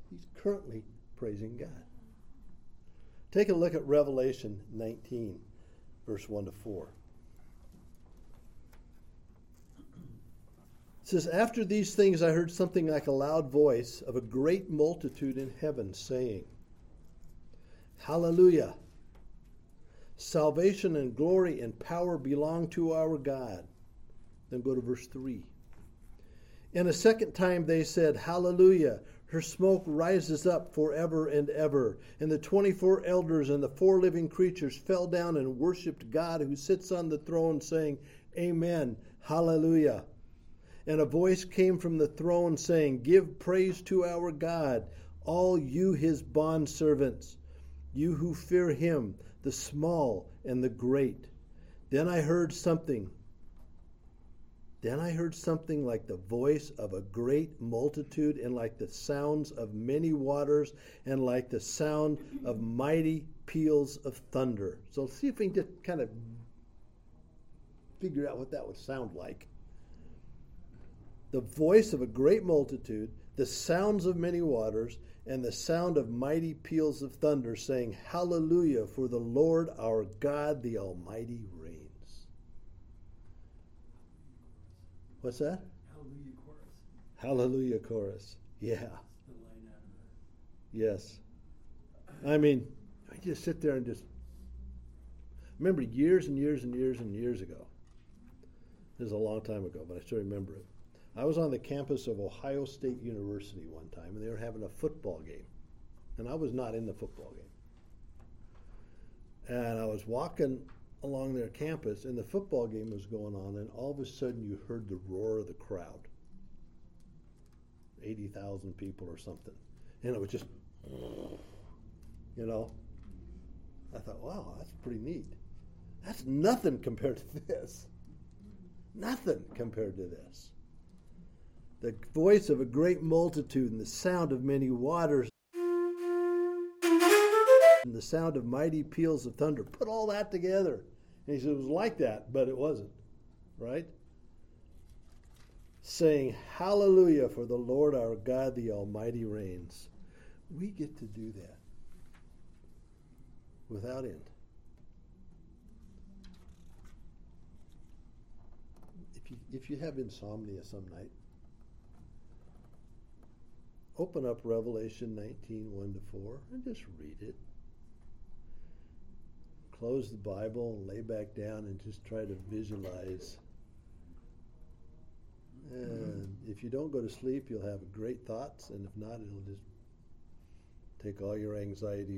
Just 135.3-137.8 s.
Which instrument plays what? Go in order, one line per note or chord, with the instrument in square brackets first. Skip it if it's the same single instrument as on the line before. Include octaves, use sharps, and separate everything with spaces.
[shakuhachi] F4
F4
F4
E4
F4
G#4
A4
C5
E5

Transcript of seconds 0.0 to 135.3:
he's currently praising God. Take a look at Revelation 19, verse 1 to 4. It says, After these things I heard something like a loud voice of a great multitude in heaven saying, Hallelujah! Salvation and glory and power belong to our God. Then go to verse 3. And a second time they said, Hallelujah! Her smoke rises up forever and ever. And the 24 elders and the four living creatures fell down and worshiped God who sits on the throne, saying, Amen, Hallelujah. And a voice came from the throne saying, Give praise to our God, all you his bondservants, you who fear him, the small and the great. Then I heard something. Then I heard something like the voice of a great multitude, and like the sounds of many waters, and like the sound of mighty peals of thunder. So see if we can just kind of figure out what that would sound like. The voice of a great multitude, the sounds of many waters, and the sound of mighty peals of thunder, saying, Hallelujah, for the Lord our God, the Almighty, reigns. What's that? Hallelujah chorus. Hallelujah chorus. Yeah. The line out of the Yes. I mean, I just sit there and just remember years and years and years and years ago. This is a long time ago, but I still remember it. I was on the campus of Ohio State University one time, and they were having a football game. And I was not in the football game. And I was walking along their campus, and the football game was going on, and all of a sudden you heard the roar of the crowd 80,000 people or something. And it was just, you know, I thought, wow, that's pretty neat. That's nothing compared to this. Nothing compared to this. The voice of a great multitude and the sound of many waters